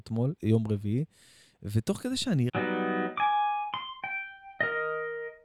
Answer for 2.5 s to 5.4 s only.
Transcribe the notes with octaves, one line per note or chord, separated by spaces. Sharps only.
F#3 G3 B3 D#4
G#5 D6
C6
G5
A#4 D#5